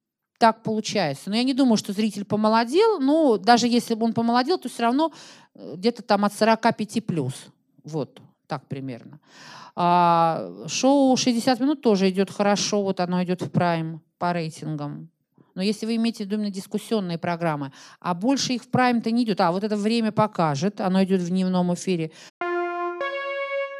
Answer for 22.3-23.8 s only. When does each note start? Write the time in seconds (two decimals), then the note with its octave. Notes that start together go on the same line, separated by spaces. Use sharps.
22.41 F4
23.01 C#5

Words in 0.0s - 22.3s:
так получается. Но я не думаю, что зритель помолодел. Но даже если бы он помолодел, то все равно э, где-то там от 45 плюс. Вот, так примерно. А, шоу «60 минут» тоже идет хорошо, вот оно идет в прайм по рейтингам. Но если вы имеете в виду именно дискуссионные программы, а больше их в прайм-то не идет. А вот это время покажет, оно идет в дневном эфире.